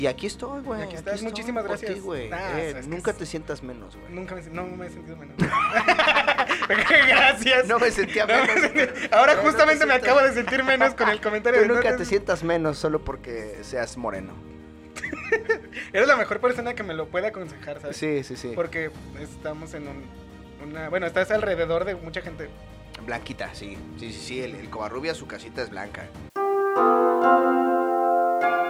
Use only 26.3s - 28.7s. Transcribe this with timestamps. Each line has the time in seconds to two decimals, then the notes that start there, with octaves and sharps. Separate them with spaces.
26.36 G4
26.76 B3 F4 A4 G#5
27.21 C4 F5
28.41 F5 G#5 D6